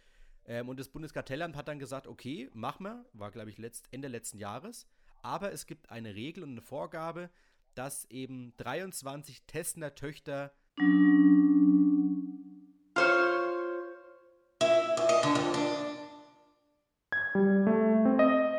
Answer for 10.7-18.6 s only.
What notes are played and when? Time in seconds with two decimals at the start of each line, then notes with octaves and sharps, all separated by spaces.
10.77 F#3 C#4 D4
12.96 F4 C5 C#5
14.61 E4
14.97 D2
15.09 D#5
15.23 D3
15.35 F2
15.54 D4
17.12 G#6
17.35 G3
17.67 A3
18.05 C4
18.19 D#5